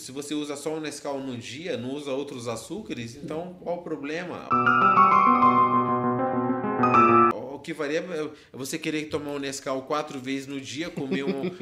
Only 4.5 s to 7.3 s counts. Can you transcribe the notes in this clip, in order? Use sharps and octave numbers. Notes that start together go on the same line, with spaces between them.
B2 D6 E6
B2 D#6 F6
G3 D6 E6
G3 C#6 D#6
G3 C6 D6
B3
D#6
B2 C6 D6
B2
B2
B2
B2
C4
B2
C4
G#3
B2 D#6
A#2 D6 E6
A#2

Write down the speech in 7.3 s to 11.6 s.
O que varia é você querer tomar o Nescau quatro vezes no dia, comer um-